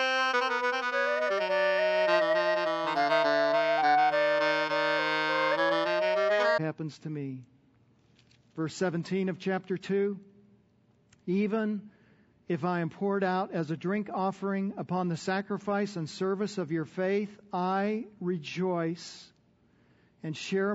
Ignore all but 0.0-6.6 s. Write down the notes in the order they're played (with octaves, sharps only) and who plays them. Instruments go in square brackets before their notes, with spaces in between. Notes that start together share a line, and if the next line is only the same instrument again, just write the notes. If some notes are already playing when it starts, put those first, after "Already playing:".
Already playing: [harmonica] C4 [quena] C5
[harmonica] B3 [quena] B4
[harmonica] C4
[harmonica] B3 [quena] A#4
[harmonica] B3 [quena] B4
[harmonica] C4
B3
[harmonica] B3 [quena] C#5
[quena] D5
[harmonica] B3 [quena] D#5
[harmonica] G3 [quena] D5
[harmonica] F#3 [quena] D#5
[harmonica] F#3 [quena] D5
[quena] D#5
[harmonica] F3
E3
F3
F3
E3
D#3
[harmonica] D3 [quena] F5
[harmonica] D#3 [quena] E5
[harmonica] D3
D#3
[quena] G5
[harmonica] D3 [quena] F#5
[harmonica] D#3
[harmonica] D#3 [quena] D5
[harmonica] D#3
[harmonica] D#3 [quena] D5
[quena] C5
C5
D5
[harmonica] E3 [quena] C#5
[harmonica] E3 [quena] D5
[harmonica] F3 [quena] D#5
[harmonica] F#3
G3
G#3
B3
A#3